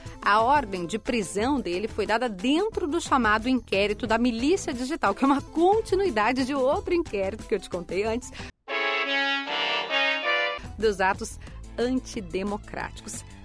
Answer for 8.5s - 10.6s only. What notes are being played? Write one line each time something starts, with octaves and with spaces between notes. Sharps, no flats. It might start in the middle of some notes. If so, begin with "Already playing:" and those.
C4 C#4 E4 G#4 A4 C#5
C#4
F#2 D3 E3 G3 A#3 D4
C#4 D#4
G#2 F4 B4 D5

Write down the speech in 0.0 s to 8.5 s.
A ordem de prisão dele foi dada dentro do chamado inquérito da Milícia Digital, que é uma continuidade de outro inquérito que eu te contei antes,